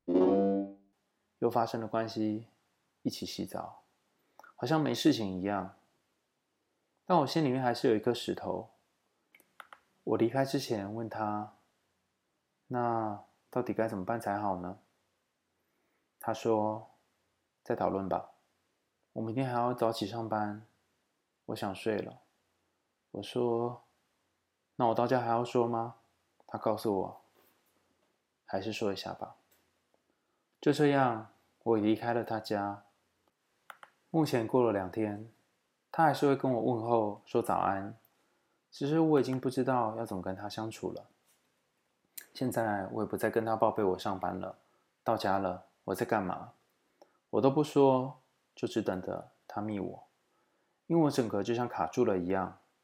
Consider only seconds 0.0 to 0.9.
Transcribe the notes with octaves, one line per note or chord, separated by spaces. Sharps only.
F2
F#2
F#3
G2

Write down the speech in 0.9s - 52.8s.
又发生了关系，一起洗澡，好像没事情一样。但我心里面还是有一颗石头。我离开之前问他：“那到底该怎么办才好呢？他说：“再讨论吧，我明天还要早起上班，我想睡了。”我说：“那我到家还要说吗？”他告诉我：“还是说一下吧。”就这样，我离开了他家。目前过了两天，他还是会跟我问候说早安。其实我已经不知道要怎么跟他相处了。现在我也不再跟他报备我上班了，到家了，我在干嘛，我都不说，就只等着他密我，因为我整个就像卡住了一样，